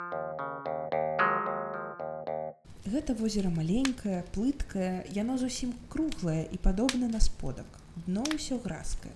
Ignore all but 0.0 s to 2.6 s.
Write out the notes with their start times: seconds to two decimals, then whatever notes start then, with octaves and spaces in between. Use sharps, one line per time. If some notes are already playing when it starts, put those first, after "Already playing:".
Already playing: F3
0.12 D#2
0.39 C#3
0.66 D#2
0.92 D#2
1.19 F3 F#3 G#3
1.46 D#2
1.74 F3
2.00 D#2
2.27 D#2